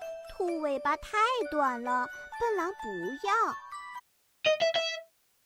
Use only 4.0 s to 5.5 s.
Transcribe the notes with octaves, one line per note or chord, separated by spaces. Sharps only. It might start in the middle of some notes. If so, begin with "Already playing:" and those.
D#5
E5
E5